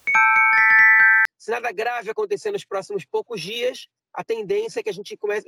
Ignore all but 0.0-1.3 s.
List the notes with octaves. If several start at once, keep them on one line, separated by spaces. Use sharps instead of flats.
C#7
A5 E6 G6 D7
C#7
A6
B6
A6
B6
G6